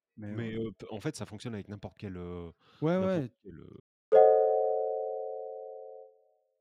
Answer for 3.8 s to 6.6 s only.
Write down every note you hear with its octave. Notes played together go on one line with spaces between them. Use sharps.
A4 C5 C#5 D#5 F#5